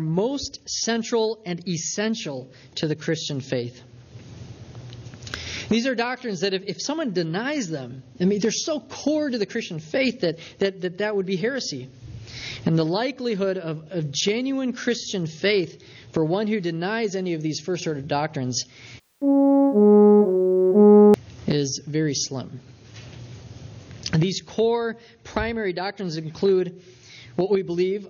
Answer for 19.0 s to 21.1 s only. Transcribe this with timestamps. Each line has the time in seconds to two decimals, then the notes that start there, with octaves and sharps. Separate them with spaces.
19.23 C#4
19.74 G#3
20.24 F#3
20.74 G#3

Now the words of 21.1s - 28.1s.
is very slim. These core primary doctrines include what we believe